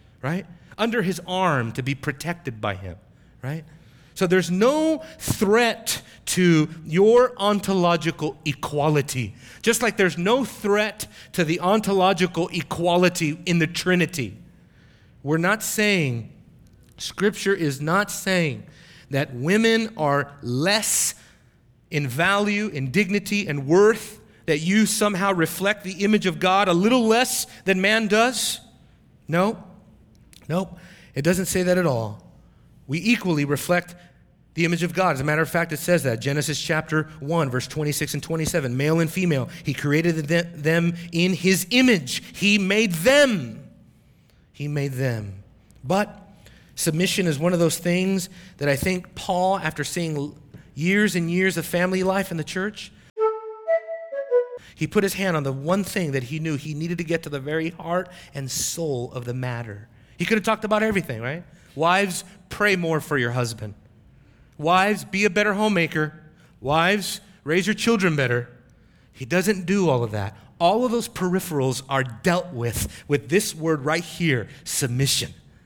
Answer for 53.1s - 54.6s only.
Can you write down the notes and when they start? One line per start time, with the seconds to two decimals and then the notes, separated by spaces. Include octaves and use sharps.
53.17 A4
53.67 E5
54.11 C#5
54.30 B4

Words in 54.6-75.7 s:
he put his hand on the one thing that he knew he needed to get to the very heart and soul of the matter. He could have talked about everything, right? Wives, pray more for your husband. Wives, be a better homemaker. Wives, raise your children better. He doesn't do all of that. All of those peripherals are dealt with with this word right here submission.